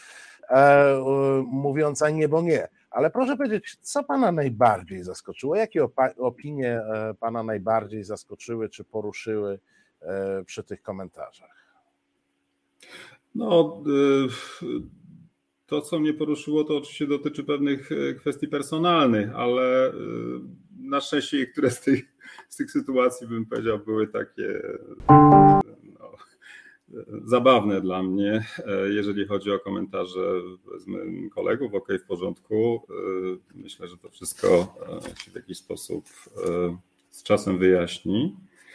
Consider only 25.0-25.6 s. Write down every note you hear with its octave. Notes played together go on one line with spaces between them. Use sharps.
D3 G5 C6
G3 G5 C6